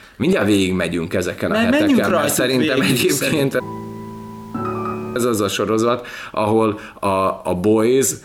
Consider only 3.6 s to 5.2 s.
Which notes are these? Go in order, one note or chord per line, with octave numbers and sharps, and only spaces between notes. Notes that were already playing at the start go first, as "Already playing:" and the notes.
Already playing: A2 E3 G3 B5
A2 F#3 E6
D#6
D6
D#6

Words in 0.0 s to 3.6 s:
Mindjárt végig megyünk ezeken a mert heteken, mert szerintem végig, egyébként szerintem.